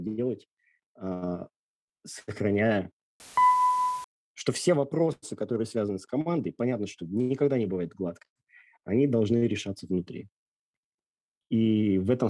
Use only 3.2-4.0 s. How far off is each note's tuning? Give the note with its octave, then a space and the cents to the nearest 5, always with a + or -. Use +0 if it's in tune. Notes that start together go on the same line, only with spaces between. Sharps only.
B5 +20